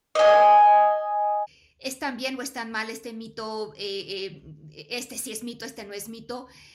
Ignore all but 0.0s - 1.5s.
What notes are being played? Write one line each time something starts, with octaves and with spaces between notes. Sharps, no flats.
D#5 G#5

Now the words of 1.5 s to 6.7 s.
están bien o están mal este mito, este sí es mito, este no es mito.